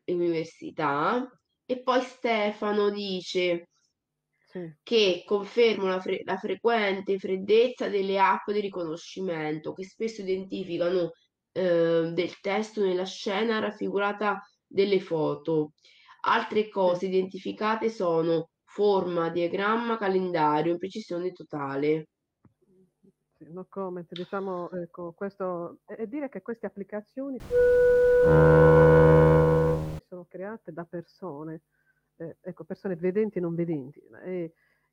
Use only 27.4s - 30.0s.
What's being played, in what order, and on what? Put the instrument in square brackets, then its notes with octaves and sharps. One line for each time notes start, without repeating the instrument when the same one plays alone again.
[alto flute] B4
[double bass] D#2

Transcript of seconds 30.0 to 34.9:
sono create da persone, eh, ecco, persone vedenti e non vedenti. E,